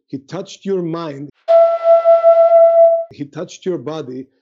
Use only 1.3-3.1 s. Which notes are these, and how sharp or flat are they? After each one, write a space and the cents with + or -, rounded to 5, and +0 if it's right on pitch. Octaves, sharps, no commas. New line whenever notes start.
E5 +30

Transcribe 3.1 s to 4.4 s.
He touched your body.